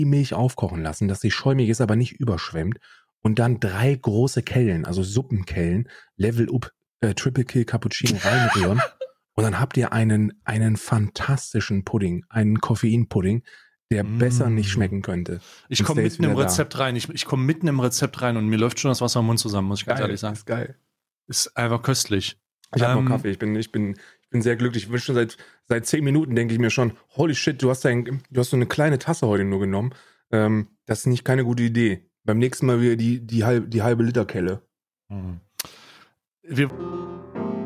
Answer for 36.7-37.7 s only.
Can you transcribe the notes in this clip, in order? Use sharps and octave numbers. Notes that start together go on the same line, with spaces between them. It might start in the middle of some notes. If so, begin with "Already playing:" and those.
Already playing: E2 B2 G3 C4
F3
F3
F3
G#2 C3 F3 A#3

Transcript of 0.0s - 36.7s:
die Milch aufkochen lassen, dass sie schäumig ist, aber nicht überschwemmt. Und dann drei große Kellen, also Suppenkellen, Level Up äh, Triple Kill Cappuccino reinrühren. Und dann habt ihr einen, einen fantastischen Pudding, einen Koffeinpudding, der Mm. besser nicht schmecken könnte. Ich komme mitten im wieder da. Rezept rein. Ich, ich komme mitten im Rezept rein und mir läuft schon das Wasser im Mund zusammen, muss ich ganz ehrlich sagen. ist geil. Ist einfach köstlich. Ich habe Ähm, noch Kaffee. Ich bin, ich bin, ich bin sehr glücklich. Ich bin schon seit seit zehn Minuten denke ich mir schon, holy shit, du hast dein, du hast so eine kleine Tasse heute nur genommen. Ähm, das ist nicht keine gute Idee. Beim nächsten Mal wieder die die halbe die halbe Liter Kelle. Mhm. Wir